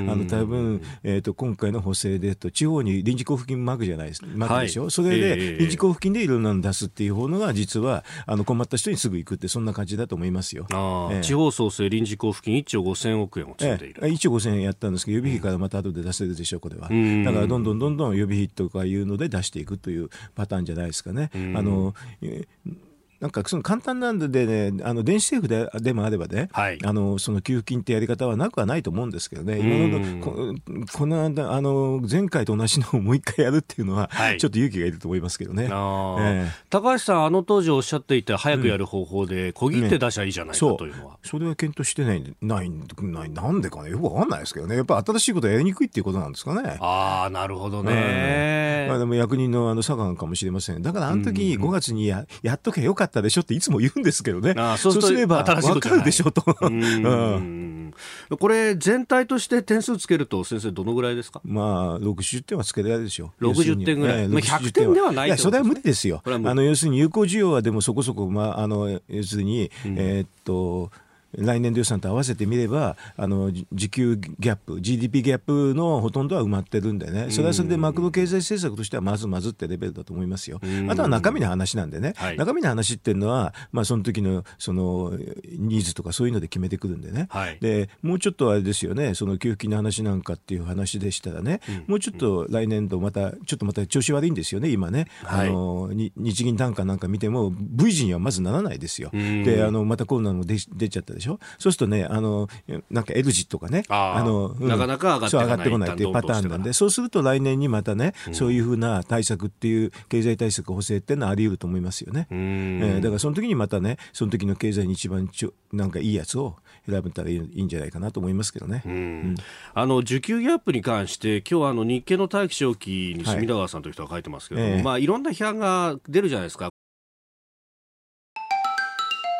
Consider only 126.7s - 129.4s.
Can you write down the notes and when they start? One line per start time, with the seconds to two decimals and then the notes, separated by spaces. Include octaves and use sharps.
128.36 A5
128.51 G5
128.65 E6
128.78 G6
128.99 E6
129.11 F7
129.24 F5